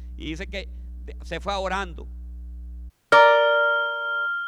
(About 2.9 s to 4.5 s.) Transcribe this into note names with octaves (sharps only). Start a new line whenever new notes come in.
A#4 D5 F6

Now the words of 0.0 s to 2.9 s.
Y dice que se fue orando